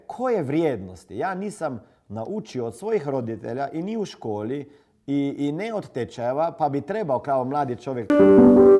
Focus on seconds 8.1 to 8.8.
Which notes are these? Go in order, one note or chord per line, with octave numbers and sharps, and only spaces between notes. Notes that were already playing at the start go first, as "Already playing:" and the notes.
Already playing: D4
G3
B3
G4